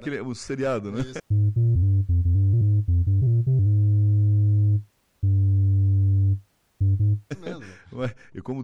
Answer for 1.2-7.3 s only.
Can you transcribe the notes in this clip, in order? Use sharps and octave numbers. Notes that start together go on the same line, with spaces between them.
G#2
A#2
F2
G2
F2
F2
G2
A#2
G#2
F2
G2
C3
A#2
C3
G2
G#2
G2
G2
G#2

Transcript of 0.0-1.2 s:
aquele, um seriado, né? É